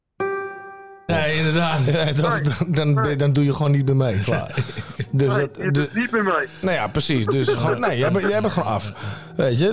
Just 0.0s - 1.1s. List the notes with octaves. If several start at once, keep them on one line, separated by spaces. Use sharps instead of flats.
G4